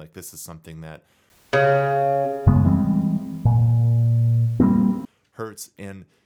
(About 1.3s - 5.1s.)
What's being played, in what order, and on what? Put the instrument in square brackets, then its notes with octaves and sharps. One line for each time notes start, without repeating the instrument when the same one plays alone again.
[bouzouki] C#3
[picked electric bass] F#2 C#3 G#3 B3
E3 G3 G#3 C4
A#2
G3 G#3 A#3 C4